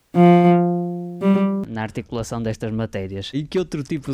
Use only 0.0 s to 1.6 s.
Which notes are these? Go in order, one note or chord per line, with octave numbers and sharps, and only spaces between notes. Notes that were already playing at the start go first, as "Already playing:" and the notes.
F3
G3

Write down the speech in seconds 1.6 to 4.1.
na, articulação destas matérias. E que outro tipo